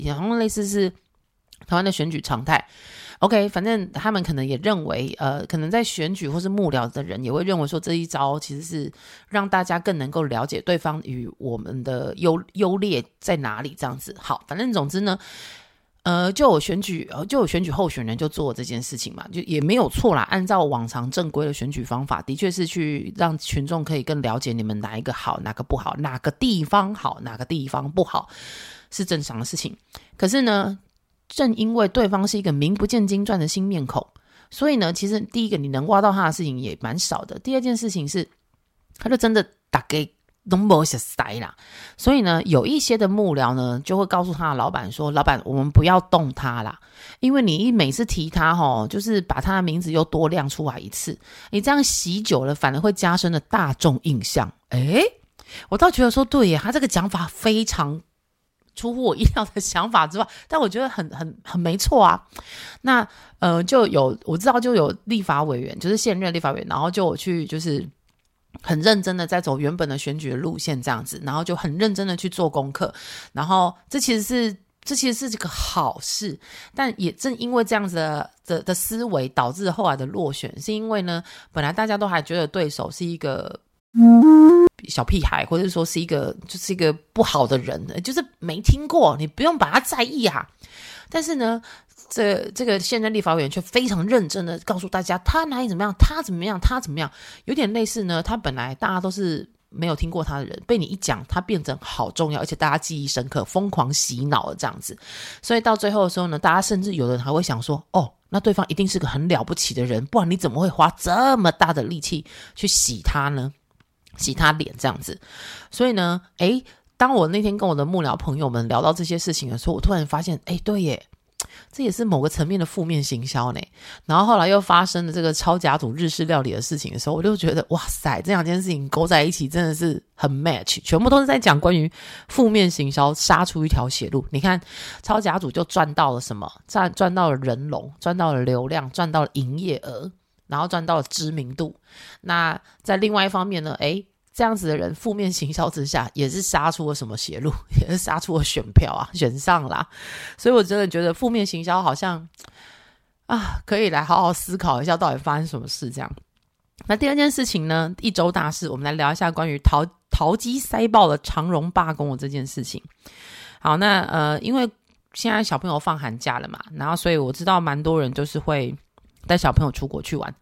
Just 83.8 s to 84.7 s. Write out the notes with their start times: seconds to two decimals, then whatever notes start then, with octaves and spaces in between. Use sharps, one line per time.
83.96 A#3
84.22 D#4
84.49 F4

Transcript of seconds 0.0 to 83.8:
好像类似是台湾的选举常态。OK，反正他们可能也认为，呃，可能在选举或是幕僚的人也会认为说，这一招其实是 让大家更能够了解对方与我们的优优劣在哪里这样子。好，反正总之呢，呃，就有选举，就有选举候选人就做这件事情嘛，就也没有错啦。按照往常正规的选举方法，的确是去让群众可以更了解你们哪一个好，哪个不好，哪个地方好，哪个地方不好，是正常的事情。可是呢，正因为对方是一个名不见经传的新面孔，所以呢，其实第一个你能挖到他的事情也蛮少的。第二件事情是，他就真的打给东博些塞啦。所以呢，有一些的幕僚呢，就会告诉他的老板说：“老板，我们不要动他啦，因为你一每次提他，吼，就是把他的名字又多亮出来一次，你这样洗久了，反而会加深了大众印象。”诶，我倒觉得说对耶，他这个讲法非常。出乎我意料的想法之外， 但我觉得很很很没错啊。那呃，就有我知道就有立法委员，就是现任立法委员，然后就我去就是很认真的在走原本的选举的路线这样子，然后就很认真的去做功课，然后这其实是这其实是这个好事，但也正因为这样子的的的思维导致后来的落选，是因为呢，本来大家都还觉得对手是一个。